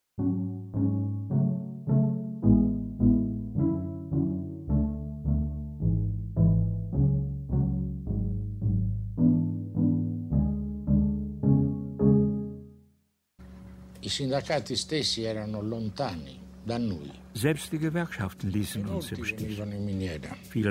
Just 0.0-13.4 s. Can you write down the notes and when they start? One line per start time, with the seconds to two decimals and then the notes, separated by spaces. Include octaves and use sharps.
0.18 G#2 F#3 C#4
0.74 G#2 F#3 C#4
1.30 C#3 F#3 A3
1.87 C#3 F#3 A3
2.42 A1 A2 G#3 B3 E4
2.99 A1 A2 G#3 B3 E4
3.55 F#2 D3 F#3 C#4 E4
4.11 F#2 D3 F#3 C#4 E4
4.67 D2 D3 A3
5.24 D2 D3 A3
5.80 G#1 G#2 E3
6.36 G#1 G#2 E3
6.93 C#2 C#3 F#3
7.49 C#2 C#3 F#3
8.06 G#1 G#2 F#3
8.61 G#1 G#2 F#3
9.18 G#2 E3 B3 D4
9.75 G#2 E3 B3 D4
10.30 D2 D3 G#3
10.87 D2 D3 G#3
11.43 E2 C#3 G#3 C#4 G#4
11.99 E2 C#3 G#3 C#4 G#4